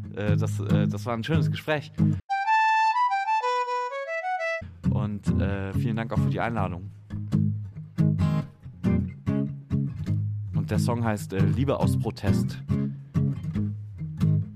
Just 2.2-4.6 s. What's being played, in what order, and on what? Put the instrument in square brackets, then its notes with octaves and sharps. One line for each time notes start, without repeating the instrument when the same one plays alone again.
[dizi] G5
A5
B5
G5
A5
B4
B4
C#5
E5
F#5
E5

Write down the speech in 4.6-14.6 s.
Und äh, vielen Dank auch für die Einladung. Und der Song heißt Liebe aus Protest.